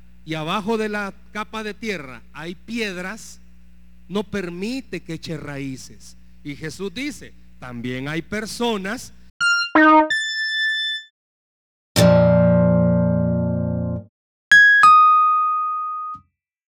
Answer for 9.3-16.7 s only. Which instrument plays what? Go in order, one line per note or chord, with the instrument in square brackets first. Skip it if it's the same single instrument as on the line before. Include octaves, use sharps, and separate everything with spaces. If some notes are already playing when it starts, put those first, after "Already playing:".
[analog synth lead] F6
D#4
A6
[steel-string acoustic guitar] F2 A#2 D3 F3
[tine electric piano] G#6
D#6